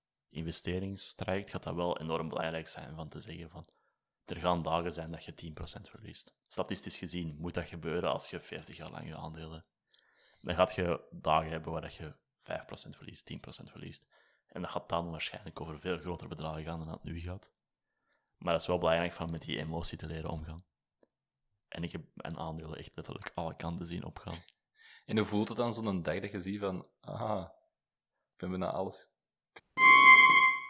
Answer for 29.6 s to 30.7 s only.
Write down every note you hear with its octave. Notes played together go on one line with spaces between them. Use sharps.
C6 C#6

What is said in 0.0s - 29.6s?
investeringstraject gaat dat wel enorm belangrijk zijn van te zeggen van... Er gaan dagen zijn dat je 10% verliest. Statistisch gezien moet dat gebeuren als je 40 jaar lang je aandelen... Dan gaat je dagen hebben waar dat je 5% verliest, 10% verliest. En dat gaat dan waarschijnlijk over veel grotere bedragen gaan dan dat het nu gaat. Maar het is wel belangrijk van met die emotie te leren omgaan. En ik heb mijn aandelen echt letterlijk alle kanten zien opgaan. En hoe voelt het dan zo'n dag dat je ziet van... Aha, ik ben bijna alles...